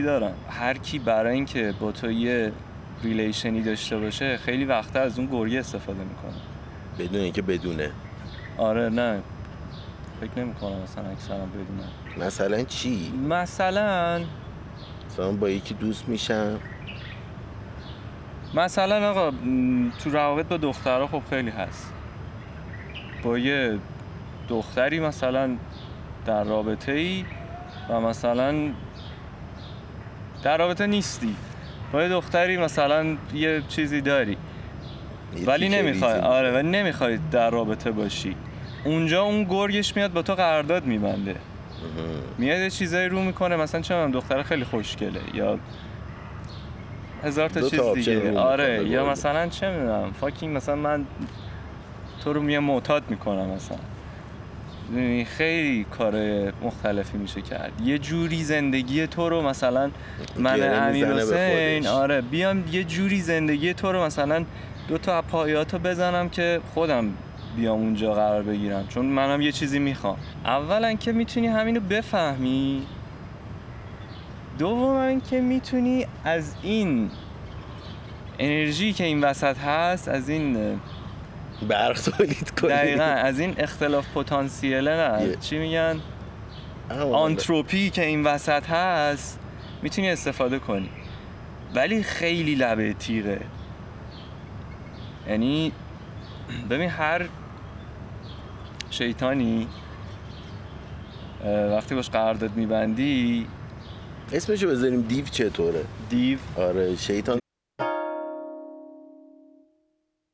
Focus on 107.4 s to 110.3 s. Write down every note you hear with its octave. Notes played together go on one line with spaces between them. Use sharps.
C#4 D#4 F4 C#5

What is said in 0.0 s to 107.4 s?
دارن. هر کی برای اینکه با تو یه ریلیشنی داشته باشه خیلی وقتا از اون گرگه استفاده می‌کنه. بدون اینکه بدونه. آره نه. فکر نمی‌کنم مثلا اکثرا بدونن مثلا چی؟ مثلا مثلا با یکی دوست میشم. مثلا آقا تو روابط با دخترها خب خیلی هست. با یه دختری مثلا در رابطه ای و مثلا در رابطه نیستی. با یه دختری مثلا یه چیزی داری. ولی نمی‌خوای. آره ولی نمی‌خوای در رابطه باشی. اونجا اون گرگش میاد با تو قرارداد میبنده. میاد یه چیزایی رو می‌کنه. مثلا چه دختر خیلی خوشگله یا هزار تا چیز دیگه. آره یا. مثلا چه می‌دونم فاکینگ مثلا من تو رو میام معتاد می‌کنم مثلا. می‌دونی، خیلی کار مختلفی میشه کرد. یه جوری زندگی تو رو مثلا من امیر حسین. آره بیام یه جوری زندگی تو رو مثلا دو تا پایاتو بزنم که خودم بیام اونجا قرار بگیرم. چون منم یه چیزی می‌خوام. اولا که می‌تونی همینو بفهمی دوم که می‌تونی از این انرژی که این وسط هست از این برق تولید کنی. دقیقا از این اختلاف پتانسیله نه چی میگن؟ آنتروپی که این وسط هست می‌تونی استفاده کنی. ولی خیلی لبه تیغه. یعنی ببین هر شیطانی وقتی باش قرارداد میبندی اسمشو بذاریم دیو چطوره؟ دیو. آره شیطان